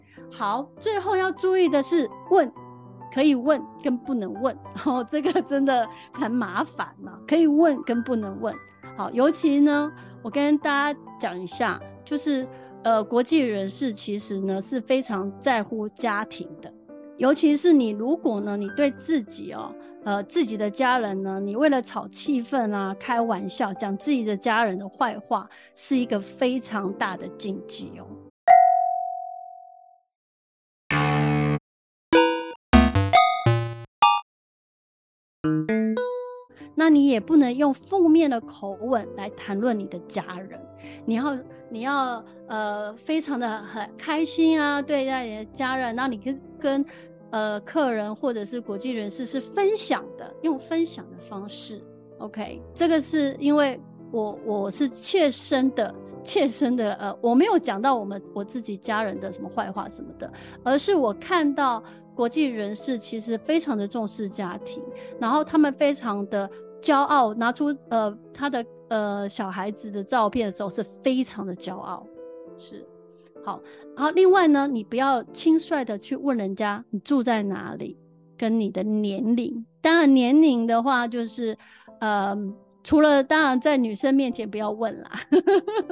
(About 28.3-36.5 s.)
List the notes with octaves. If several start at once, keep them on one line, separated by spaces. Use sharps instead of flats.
F5 F#5
D2
E4 B4 A#5
C#2 A3 B3
G2
F5 F#5 D#6
A#2
G#5 A#5 D6
D#3
A3
B4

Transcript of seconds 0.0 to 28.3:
好，最后要注意的是问。可以问跟不能问， 哦，这个真的很麻烦嘛。可以问跟不能问，好，尤其呢，我跟大家讲一下，就是呃，国际人士其实呢是非常在乎家庭的，尤其是你如果呢，你对自己哦，呃，自己的家人呢，你为了炒气氛啊，开玩笑讲自己的家人的坏话，是一个非常大的禁忌哦。